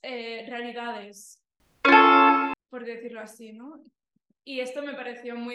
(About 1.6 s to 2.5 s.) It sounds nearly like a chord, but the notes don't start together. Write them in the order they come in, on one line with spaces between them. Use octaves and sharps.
C#4 F4 A4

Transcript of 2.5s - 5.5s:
por decirlo así, ¿no? Y esto me pareció muy